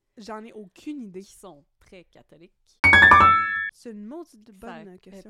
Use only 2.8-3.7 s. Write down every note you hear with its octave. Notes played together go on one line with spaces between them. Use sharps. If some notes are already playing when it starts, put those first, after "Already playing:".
C#7
G#6
A6
D6
E6